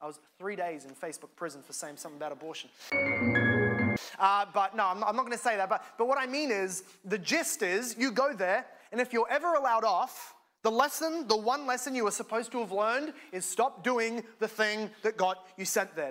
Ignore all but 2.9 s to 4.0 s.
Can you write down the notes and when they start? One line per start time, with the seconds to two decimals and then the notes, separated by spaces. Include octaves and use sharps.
2.92 C#4 C#7
3.06 C7
3.21 A#2
3.35 G#6
3.50 G#3
3.79 A#2 C7